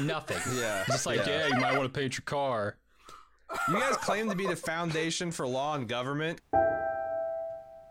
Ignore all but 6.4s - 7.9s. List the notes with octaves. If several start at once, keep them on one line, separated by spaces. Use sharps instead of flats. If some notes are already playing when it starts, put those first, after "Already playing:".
E5 G5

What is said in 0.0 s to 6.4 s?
Nothing. Yeah, Just like, yeah. yeah, you might want to paint your car. You guys claim to be the foundation for law and government.